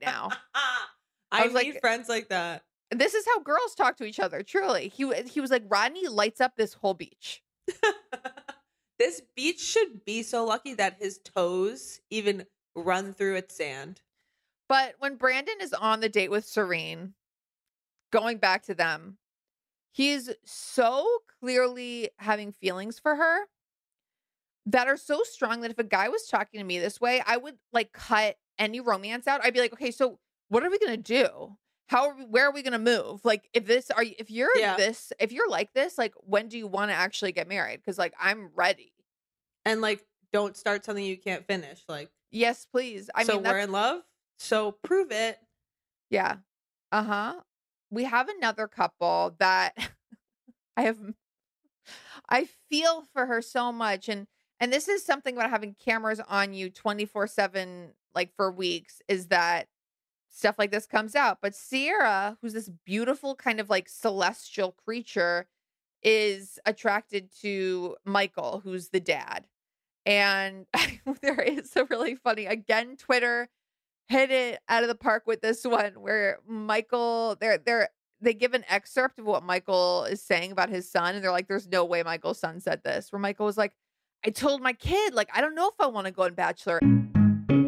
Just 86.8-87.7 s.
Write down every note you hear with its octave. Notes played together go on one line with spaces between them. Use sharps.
A#2 G#3 C#4
G#2 D#3 G#3
C#3 G#3 C#4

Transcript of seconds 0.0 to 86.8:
now." I, was like- need friends like that. This is how girls talk to each other. Truly, he he was like, Rodney lights up this whole beach. This beach should be so lucky that his toes even run through its sand. But when Brandon is on the date with Serene, going back to them, he's so clearly having feelings for her that are so strong that if a guy was talking to me this way, I would like cut any romance out. I'd be like, okay, so what are we gonna do? How are we, where are we gonna move? Like, if this are you, if you're Yeah. this, if you're like this, like, when do you want to actually get married? Because like, I'm ready. And like, don't start something you can't finish. Like, Yes, please. I so mean, we're in love. So prove it. Yeah. Uh huh. We have another couple that I have. I feel for her so much, and and this is something about having cameras on you twenty four seven, like for weeks, is that stuff like this comes out. But Sierra, who's this beautiful kind of like celestial creature, is attracted to Michael, who's the dad. And there is a really funny, again, Twitter hit it out of the park with this one where Michael, they're, they're, they give an excerpt of what Michael is saying about his son, and they're like, there's no way Michael's son said this. Where Michael was like, I told my kid, like, I don't know if I want to go on Bachelor